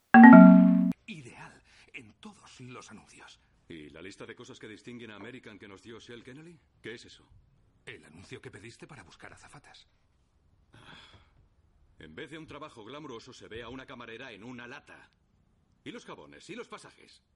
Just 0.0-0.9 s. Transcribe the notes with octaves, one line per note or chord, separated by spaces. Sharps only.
A#3
C4
F#3